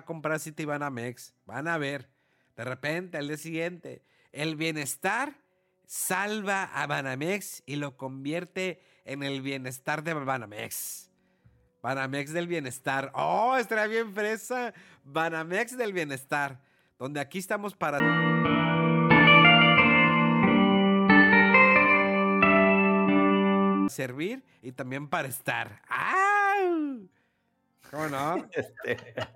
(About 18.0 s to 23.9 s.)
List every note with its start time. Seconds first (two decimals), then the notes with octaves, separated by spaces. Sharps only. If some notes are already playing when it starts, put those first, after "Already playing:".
Already playing: E3 A#3 D4 A#4
18.45 E3 A#3 D4
19.10 E3 A#3 D4 A4
19.27 D5
19.45 F5
19.61 D5
19.77 E3 A#3 D4 C5
20.43 G3 D4
21.09 G3 D4 A4
21.33 A#4
21.54 C5
21.76 G3 D4 D5
22.43 G3 D4 E5
23.08 G3 D4